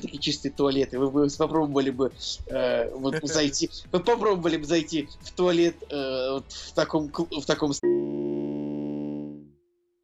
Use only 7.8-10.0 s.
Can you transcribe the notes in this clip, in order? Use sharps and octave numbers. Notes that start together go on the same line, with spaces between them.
D2 F4